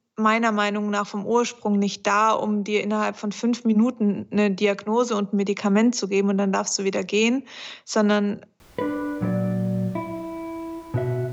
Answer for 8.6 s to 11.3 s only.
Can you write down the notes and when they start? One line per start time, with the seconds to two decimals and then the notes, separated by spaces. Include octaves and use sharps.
8.79 D4 B4
9.21 A#2 F#3 B4 D5
9.95 E4
10.94 B2 F#4 E5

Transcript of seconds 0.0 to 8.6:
meiner Meinung nach vom Ursprung nicht da, um dir innerhalb von fünf Minuten eine Diagnose und ein Medikament zu geben und dann darfst du wieder gehen, sondern